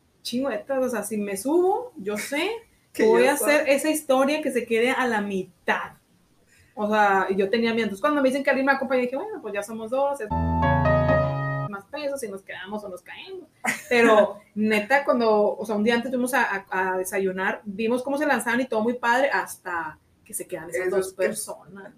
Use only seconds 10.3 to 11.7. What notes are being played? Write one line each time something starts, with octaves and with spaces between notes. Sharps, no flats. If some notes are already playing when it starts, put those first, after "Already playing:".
Already playing: E2 A5
C#3 C#5
D#5
C#4 D#5